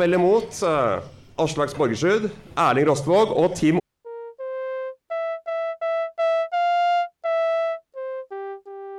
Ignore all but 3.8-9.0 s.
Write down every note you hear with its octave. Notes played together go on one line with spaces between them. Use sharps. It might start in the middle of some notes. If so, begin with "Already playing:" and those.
A#4
C5
E5
E5
E5
E5
F5
E5
C5
G4
G4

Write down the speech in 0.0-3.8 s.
vel imot uh, Aslaks Borgersrud, Erling Rostvåg og Team